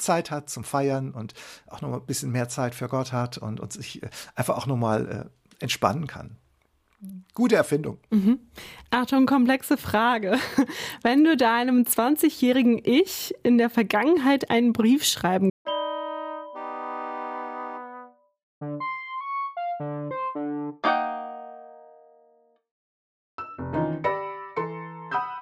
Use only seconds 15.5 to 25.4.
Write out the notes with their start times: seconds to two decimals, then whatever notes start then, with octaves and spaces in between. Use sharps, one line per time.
15.67 D#4 D5 B5 G7
16.55 B3 D#4 G4
18.61 D3
18.80 C6
19.21 C#6
19.57 F5
19.80 D3
20.11 C5
20.35 D3
20.84 A#3 D#4 C#5 F#5 G5
23.38 E6
23.58 F1
23.73 D#3 E3 C#4 D#4 F4
24.04 G4 D5 B5 E6 A#6 C#7
24.56 E3 A4 A#5 C6 C#7
25.11 F#5 B5 D#6 E6 G6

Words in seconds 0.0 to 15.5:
Zeit hat zum Feiern und auch noch mal ein bisschen mehr Zeit für Gott hat und, und sich äh, einfach auch noch mal äh, entspannen kann. Gute Erfindung. Mhm. Achtung, komplexe Frage. Wenn du deinem 20-jährigen Ich in der Vergangenheit einen Brief schreiben